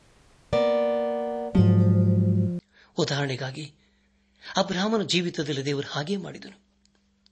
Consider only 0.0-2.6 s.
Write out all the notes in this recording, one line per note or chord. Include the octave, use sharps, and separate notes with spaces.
A#3 B3 D5
G#2 F3 F#3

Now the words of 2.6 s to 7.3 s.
ಉದಾಹರಣೆಗಾಗಿ, ಅಬ್ರಾಹ್ಮನ ಜೀವಿತದಲ್ಲಿ ದೇವರು ಹಾಗೆ ಮಾಡಿದನು.